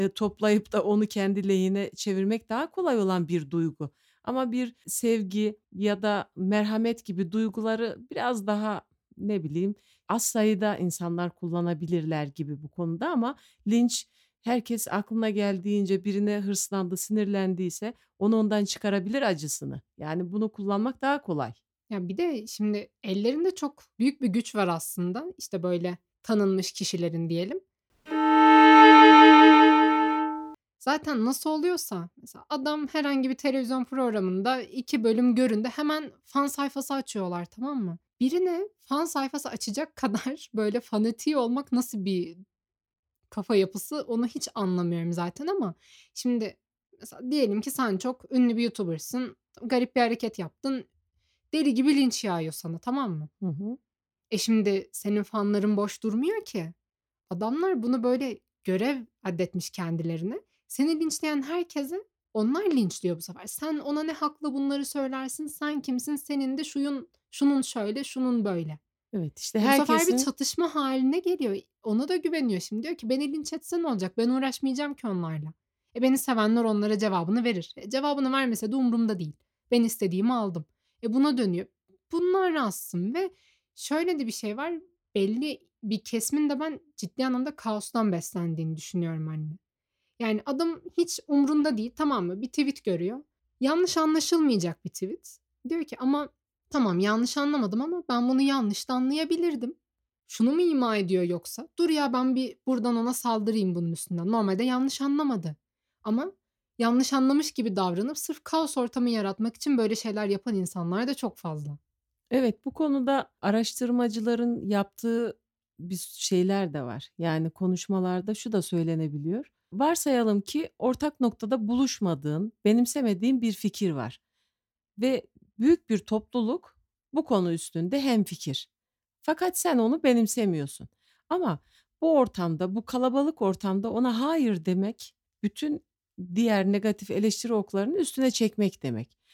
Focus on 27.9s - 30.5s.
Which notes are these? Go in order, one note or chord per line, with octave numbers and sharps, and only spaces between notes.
D#4 A4